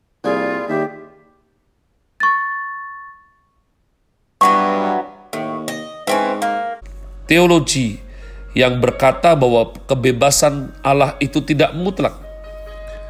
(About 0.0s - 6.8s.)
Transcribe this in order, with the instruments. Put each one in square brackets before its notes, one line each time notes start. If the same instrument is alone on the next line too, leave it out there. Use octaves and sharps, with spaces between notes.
[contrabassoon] C2 [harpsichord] A#2 G3 G#4 [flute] F4
[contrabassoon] D#2 [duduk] G4 [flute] E5
[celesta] C#6 A6
[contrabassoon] G2 [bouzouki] E3 F#3 B3 [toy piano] C#6
[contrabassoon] D#2 [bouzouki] A2
[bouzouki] D#5
[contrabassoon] G#2 [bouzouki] E3 C4 C#4
[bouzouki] A#3